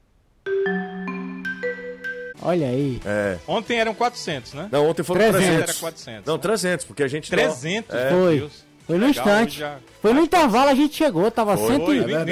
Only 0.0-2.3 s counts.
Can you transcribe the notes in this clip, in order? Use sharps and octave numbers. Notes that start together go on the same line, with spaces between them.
G4
F#3
C4
G6
B4
G6